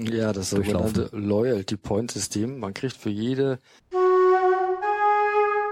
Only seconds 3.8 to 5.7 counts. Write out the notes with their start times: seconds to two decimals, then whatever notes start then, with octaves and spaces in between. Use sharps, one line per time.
3.92 F#4
4.83 G#4 G#5